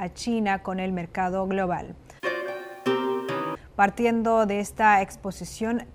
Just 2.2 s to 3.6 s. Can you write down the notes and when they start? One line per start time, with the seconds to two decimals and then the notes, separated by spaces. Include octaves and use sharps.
2.23 F4 F#4 C5 D5
2.48 G5
2.86 C4 G4 A#4
3.28 D#3 E3 C#4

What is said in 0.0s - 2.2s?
a China con el mercado global.